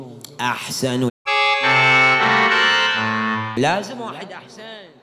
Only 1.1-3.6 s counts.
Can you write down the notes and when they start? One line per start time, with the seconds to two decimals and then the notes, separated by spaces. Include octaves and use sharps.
1.26 G#4 C#5 D6 E6
1.63 C3 C4 A4 C#6
2.19 G3 A3 A#3 F#4
2.50 A4 A#4 C5 E6 F#6
2.94 A2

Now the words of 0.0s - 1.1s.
أحسن.